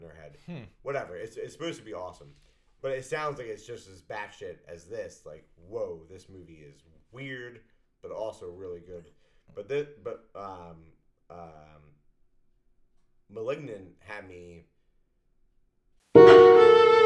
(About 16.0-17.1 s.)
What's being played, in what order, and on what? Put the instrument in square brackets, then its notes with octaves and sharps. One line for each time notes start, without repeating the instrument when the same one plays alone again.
[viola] F#4 [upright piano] A#4
[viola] A4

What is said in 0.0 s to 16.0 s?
in her head. Hmm. Whatever. It's, it's supposed to be awesome. But it sounds like it's just as batshit as this. Like, whoa, this movie is weird, but also really good. But this, but um, um, Malignant had me